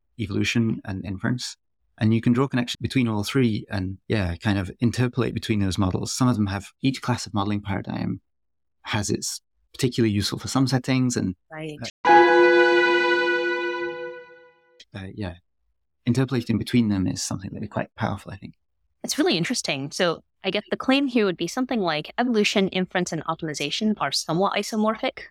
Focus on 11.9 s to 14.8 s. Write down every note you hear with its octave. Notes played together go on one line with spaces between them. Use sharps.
F4 B4 G#5 B5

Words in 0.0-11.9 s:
evolution, and inference. And you can draw a connection between all three and yeah, kind of interpolate between those models. Some of them have each class of modeling paradigm has its particularly useful for some settings and right.